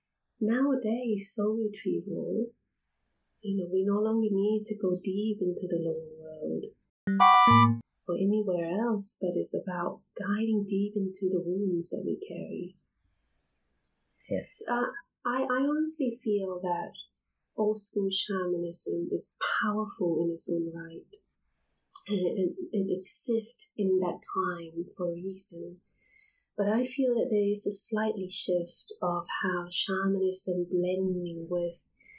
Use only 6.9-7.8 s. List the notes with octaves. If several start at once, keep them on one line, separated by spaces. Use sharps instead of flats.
G3
F#5 G5 B5 C#6 D6
F#5
A2 A#3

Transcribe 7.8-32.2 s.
or anywhere else, but it's about guiding deep into the wounds that we carry. Yes. Uh, I, I honestly feel that old school shamanism is powerful in its own right. And it, it exists in that time for a reason. But I feel that there is a slightly shift of how shamanism blending with